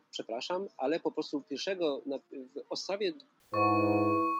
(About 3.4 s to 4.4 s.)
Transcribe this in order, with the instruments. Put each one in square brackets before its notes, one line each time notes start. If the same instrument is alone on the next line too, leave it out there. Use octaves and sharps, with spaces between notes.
[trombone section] G#2 [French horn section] E4 B4 [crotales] C#6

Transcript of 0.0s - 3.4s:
przepraszam, ale po prostu pierwszego w Ostrawie